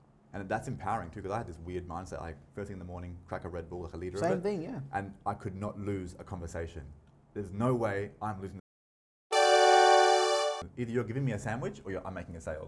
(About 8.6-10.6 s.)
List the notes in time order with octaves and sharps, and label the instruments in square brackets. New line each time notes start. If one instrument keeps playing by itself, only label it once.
[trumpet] F#4 [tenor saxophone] A4 [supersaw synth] D5 [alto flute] G5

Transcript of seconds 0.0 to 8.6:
And that's empowering too, because I had this weird mindset, like first thing in the morning, crack a Red Bull, like a liter of Same it thing, yeah. and I could not lose a conversation. There's no way I'm losing.